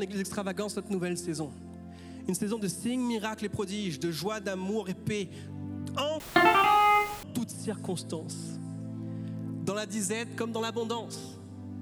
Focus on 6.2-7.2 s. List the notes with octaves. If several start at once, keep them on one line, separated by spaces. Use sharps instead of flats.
F4
A4
G4
G#4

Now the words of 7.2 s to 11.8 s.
toutes circonstances. Dans la disette comme dans l'abondance,